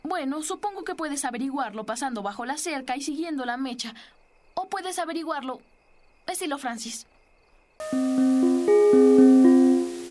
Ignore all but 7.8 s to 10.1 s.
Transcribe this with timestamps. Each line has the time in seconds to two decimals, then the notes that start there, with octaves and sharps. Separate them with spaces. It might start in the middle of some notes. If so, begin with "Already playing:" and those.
Already playing: D#5
7.93 C4
8.18 C4
8.43 F4
8.68 G#4
8.93 C4
9.18 C4
9.45 F4